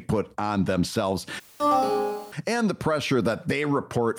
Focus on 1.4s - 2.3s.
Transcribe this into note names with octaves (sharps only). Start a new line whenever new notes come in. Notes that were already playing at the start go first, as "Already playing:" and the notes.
D4
C4
G#3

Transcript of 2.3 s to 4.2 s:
and the pressure that they report